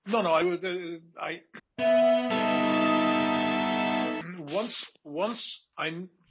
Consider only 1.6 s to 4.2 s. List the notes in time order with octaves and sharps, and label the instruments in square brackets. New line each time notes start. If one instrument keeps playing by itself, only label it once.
[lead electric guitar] B3 [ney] E5
[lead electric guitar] G3 B3 [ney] D#4 [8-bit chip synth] A4 E5 A5
[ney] D#4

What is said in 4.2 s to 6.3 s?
once once I